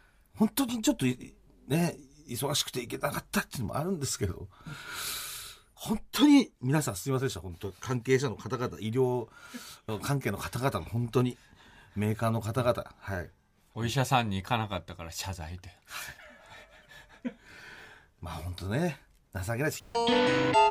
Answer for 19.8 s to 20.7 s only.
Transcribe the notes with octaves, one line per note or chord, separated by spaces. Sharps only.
A#3
B3 D4 B4
C3 D#3 F#5
G#4 E5 F5 A5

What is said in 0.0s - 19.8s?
本当にちょっとい、ね、忙しくて行けなかったっていうのもあるんですけど、本当に皆さんすいませんでした。本当関係者の方々、医療関係の方々も本当に、メーカーの方々、はい。お医者さんに行かなかったから謝罪でまあ本当ね、情けないです。